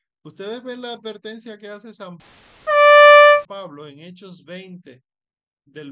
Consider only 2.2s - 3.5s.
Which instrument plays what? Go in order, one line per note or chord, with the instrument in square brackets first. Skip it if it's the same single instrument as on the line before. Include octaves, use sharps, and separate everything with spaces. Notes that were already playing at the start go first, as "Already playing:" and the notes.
[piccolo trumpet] D5